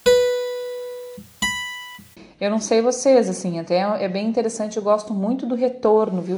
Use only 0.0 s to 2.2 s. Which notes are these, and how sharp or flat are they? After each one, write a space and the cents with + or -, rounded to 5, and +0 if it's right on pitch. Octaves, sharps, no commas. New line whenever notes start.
B4 -5
B5 +0